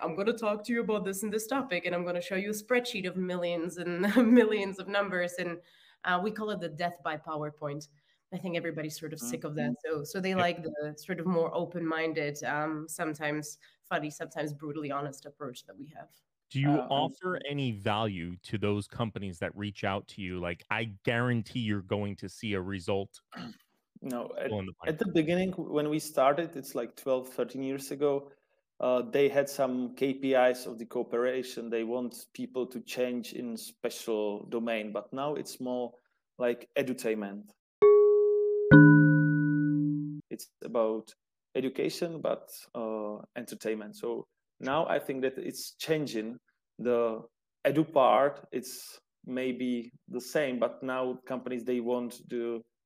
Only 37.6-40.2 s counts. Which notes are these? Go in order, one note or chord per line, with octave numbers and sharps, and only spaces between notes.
G#4
D#3 D4 F#6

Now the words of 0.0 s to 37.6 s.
I'm going to talk to you about this and this topic, and I'm going to show you a spreadsheet of millions and millions of numbers. And uh, we call it the death by PowerPoint. I think everybody's sort of sick of that. Mm-hmm. So so they like the sort of more open-minded, um, sometimes funny, sometimes brutally honest approach that we have. Do you uh, offer any value to those companies that reach out to you? Like, I guarantee you're going to see a result. No, at, the, at the beginning, when we started, it's like 12, 13 years ago, uh, they had some KPIs of the cooperation. They want people to change in special domain, but now it's more like edutainment.